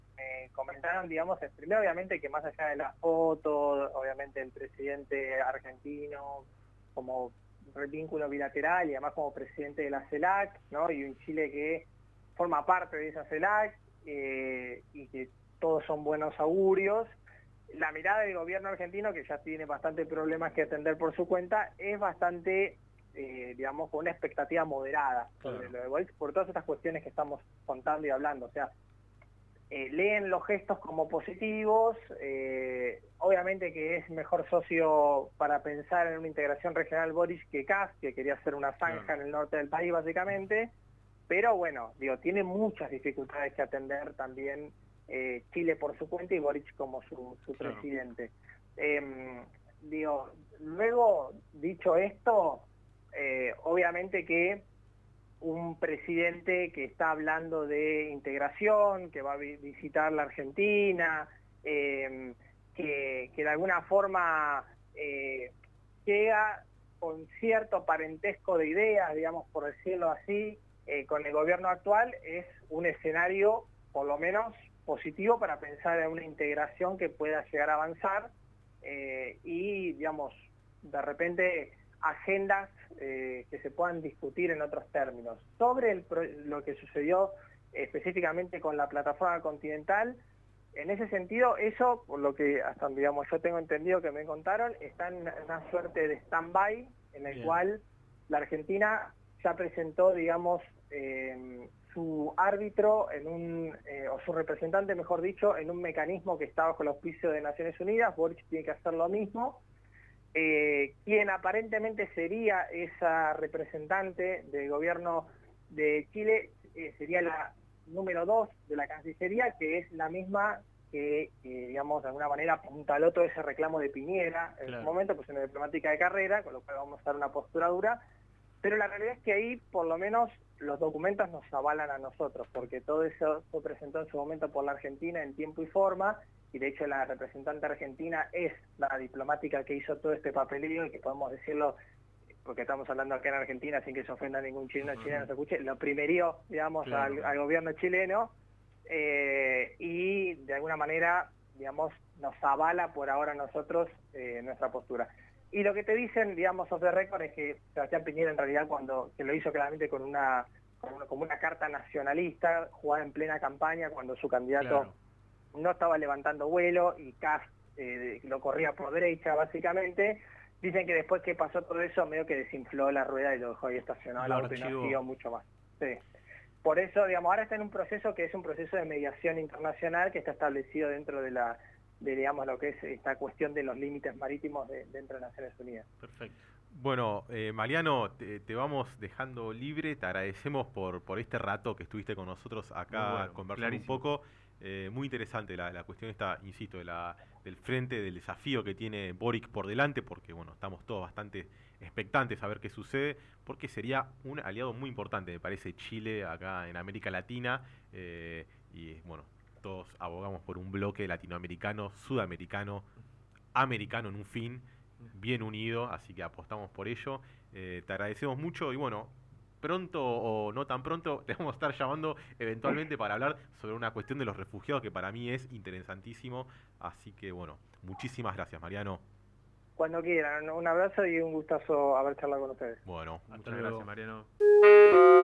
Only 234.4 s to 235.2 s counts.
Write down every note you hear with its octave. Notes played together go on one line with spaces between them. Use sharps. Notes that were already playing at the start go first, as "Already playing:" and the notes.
Already playing: G#4
G#3
F3 F#4